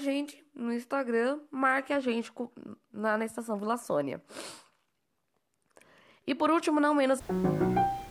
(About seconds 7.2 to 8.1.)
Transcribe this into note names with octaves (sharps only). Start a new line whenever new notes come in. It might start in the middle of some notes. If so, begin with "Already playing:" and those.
F#3
G#1
B1
G5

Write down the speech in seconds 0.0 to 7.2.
gente no Instagram, marque a gente na, na estação Vila Sônia. E por último, não menos